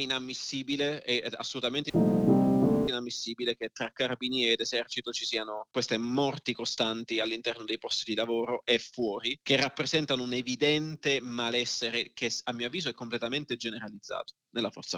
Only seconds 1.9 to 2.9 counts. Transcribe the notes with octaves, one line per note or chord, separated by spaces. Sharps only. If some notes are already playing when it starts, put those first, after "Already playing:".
C2 A#2 F3 A3 D#4
C3 G3 C4 D#4
D#2 D3 A3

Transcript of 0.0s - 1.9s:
inammissibile, è assolutamente